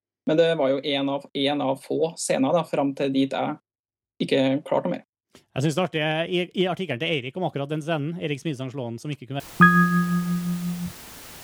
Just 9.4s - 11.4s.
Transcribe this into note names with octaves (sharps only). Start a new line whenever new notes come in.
F3 D#6 G#6